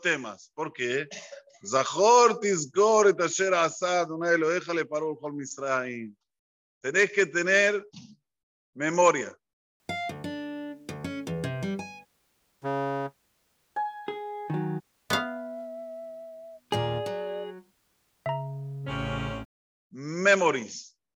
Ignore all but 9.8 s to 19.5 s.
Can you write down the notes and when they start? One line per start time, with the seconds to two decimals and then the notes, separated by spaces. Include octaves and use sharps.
9.89 F5
10.09 D2
10.24 D4
10.89 D2
11.04 C#4
11.27 E2
11.44 C3
11.63 G3
11.79 G#5
12.64 C#3
13.76 G#5
14.08 G#4
14.50 D#3 F#3
15.10 B3 E5 F5
16.72 D#2 A#2 F4 G#4 D5
17.06 F#3
18.26 C#3 E5 A#5
18.87 A1 F2 C3 C#4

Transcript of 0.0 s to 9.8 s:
temas. ¿Por qué? Zahor tizgor et asad, una de lo déjale para el Misraim. Tenés que tener memoria,